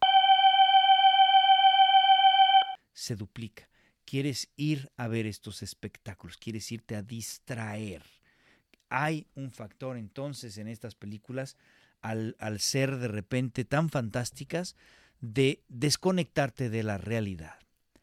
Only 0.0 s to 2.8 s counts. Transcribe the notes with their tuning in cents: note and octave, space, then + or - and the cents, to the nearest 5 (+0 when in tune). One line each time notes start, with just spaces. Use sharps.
G5 -30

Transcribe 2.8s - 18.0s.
se duplica. quieres ir a ver estos espectáculos, quieres irte a distraer. Hay un factor entonces en estas películas, al, al ser de repente tan fantásticas, de desconectarte de la realidad.